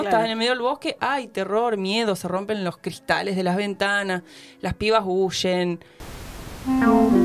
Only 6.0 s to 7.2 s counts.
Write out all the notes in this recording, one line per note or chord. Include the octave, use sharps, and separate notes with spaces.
C4
A3 A#3
G3 B3 F4